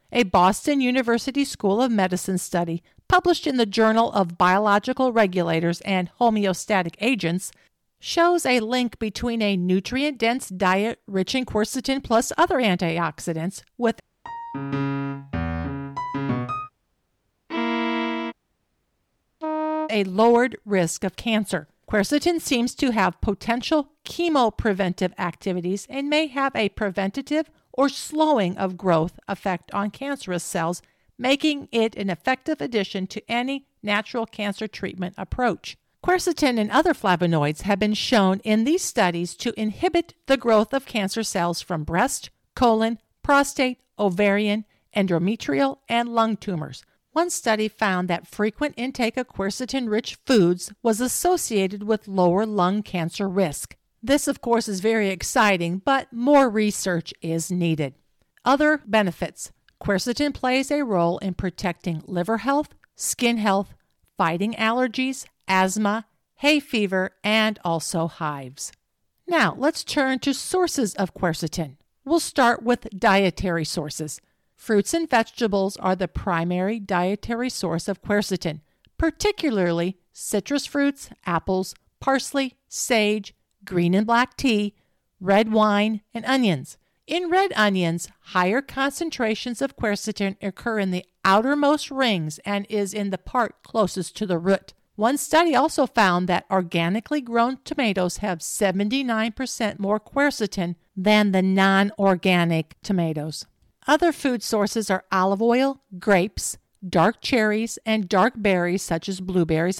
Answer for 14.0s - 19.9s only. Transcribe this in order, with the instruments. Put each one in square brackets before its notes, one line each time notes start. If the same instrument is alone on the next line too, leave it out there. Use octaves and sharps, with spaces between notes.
[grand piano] A#5
C#3
C#3
E2
C#3
B5
C#3
B2
D#6
[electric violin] A#3 E4
[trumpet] D#4